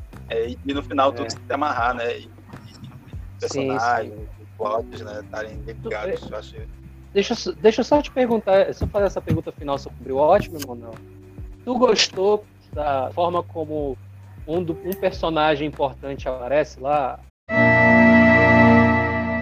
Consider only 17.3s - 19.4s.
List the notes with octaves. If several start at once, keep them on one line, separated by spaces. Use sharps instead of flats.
F2 A#2 A#3 D4 E5